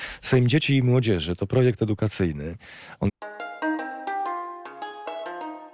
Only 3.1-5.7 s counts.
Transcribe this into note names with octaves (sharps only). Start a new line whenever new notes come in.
G#3
F5
D#4
C4
G4
F4
C#3
G#4
E5
F3
D#4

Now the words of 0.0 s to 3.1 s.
Sejm Dzieci i Młodzieży to projekt edukacyjny. On